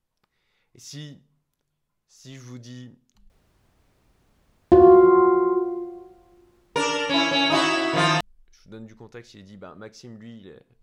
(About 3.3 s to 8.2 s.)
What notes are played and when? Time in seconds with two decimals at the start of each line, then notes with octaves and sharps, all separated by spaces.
4.72 F4 F#4
6.76 D4 A#4
7.09 C#4 E4
7.31 C#4
7.50 D#4 E4 F#4
7.94 D#3 F3 F4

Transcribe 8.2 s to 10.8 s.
je vous donne du contexte, il dit bah, Maxime, lui,